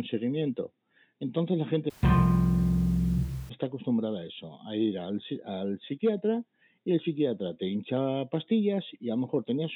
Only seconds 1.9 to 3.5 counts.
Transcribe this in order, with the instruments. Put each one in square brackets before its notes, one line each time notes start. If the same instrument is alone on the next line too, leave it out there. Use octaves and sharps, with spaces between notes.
[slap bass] C2 F3